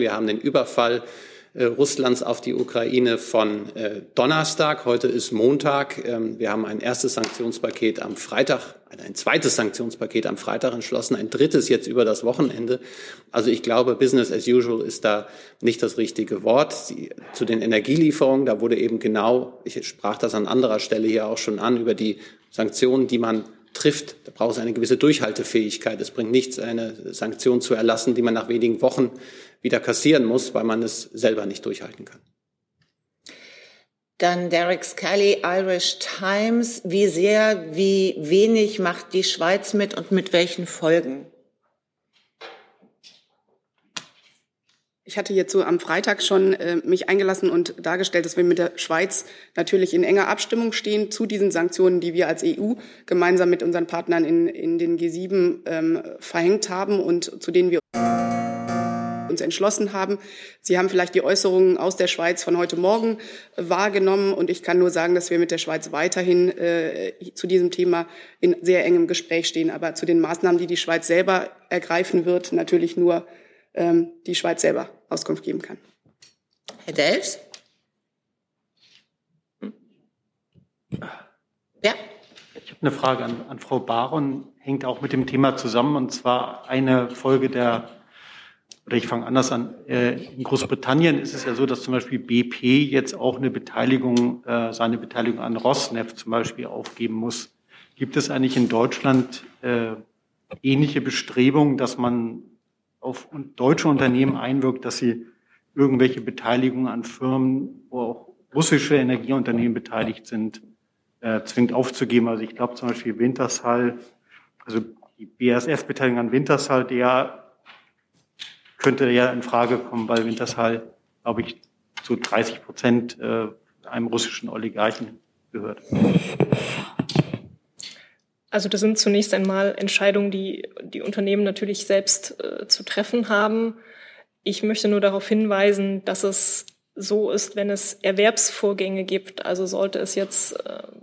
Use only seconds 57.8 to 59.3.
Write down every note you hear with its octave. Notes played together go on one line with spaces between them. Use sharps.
A#2 F3 A#3 C#4
C4
C#4
C#4
A#2 F3 A#3